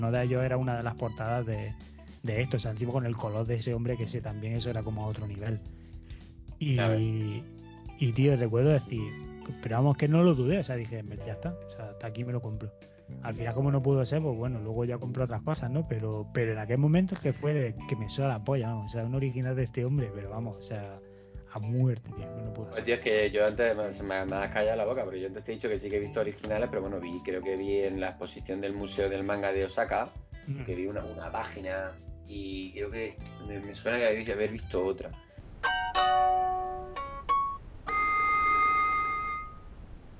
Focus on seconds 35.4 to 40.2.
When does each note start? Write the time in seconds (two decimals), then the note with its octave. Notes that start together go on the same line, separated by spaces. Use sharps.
35.63 F#5 A#5 C6 G6
35.95 F#4 D5 F#5 D#6
36.96 C#4
37.29 C#6
37.89 D#6 C7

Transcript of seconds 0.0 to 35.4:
Uno de ellos era una de las portadas de, de esto, o sea, encima con el color de ese hombre, que ese también eso era como a otro nivel. Y, y tío, recuerdo decir, pero vamos que no lo dudé, o sea, dije, ya está, o sea, hasta aquí me lo compro. Al final, como no pudo ser, pues bueno, luego ya compré otras cosas, ¿no? Pero, pero en aquel momento es que fue de que me suena la polla, ¿no? O sea, un original de este hombre, pero vamos, o sea, a muerte, tío, no pudo Pues ser. tío, es que yo antes me, me has callado la boca, pero yo antes te he dicho que sí que he visto originales, pero bueno, vi, creo que vi en la exposición del Museo del Manga de Osaka, Mm. que vi una, una página y creo que me, me suena que habéis haber visto otra.